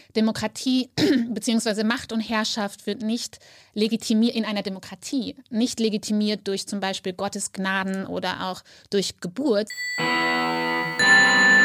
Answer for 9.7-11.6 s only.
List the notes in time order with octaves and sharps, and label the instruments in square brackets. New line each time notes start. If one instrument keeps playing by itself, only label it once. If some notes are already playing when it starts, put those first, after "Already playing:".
Already playing: [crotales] B6
[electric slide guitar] E3 B3 E4
[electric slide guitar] B2 G3 C4 [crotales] A6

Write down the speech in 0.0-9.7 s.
Demokratie beziehungsweise Macht und Herrschaft wird nicht legitimiert in einer Demokratie, nicht legitimiert durch zum Beispiel Gottes Gnaden oder auch durch Geburt,